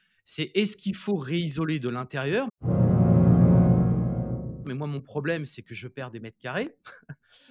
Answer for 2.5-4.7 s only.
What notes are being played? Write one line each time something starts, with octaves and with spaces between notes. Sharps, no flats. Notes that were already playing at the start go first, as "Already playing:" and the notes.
F1 B1 A#2 D#3 F3 F#3